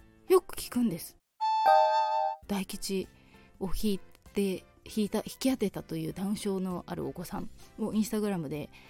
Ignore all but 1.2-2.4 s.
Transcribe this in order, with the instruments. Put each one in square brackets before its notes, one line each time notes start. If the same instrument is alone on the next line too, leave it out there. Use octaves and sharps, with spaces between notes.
[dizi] A5
[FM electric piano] D#5 G5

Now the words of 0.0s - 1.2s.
よく聞くんです。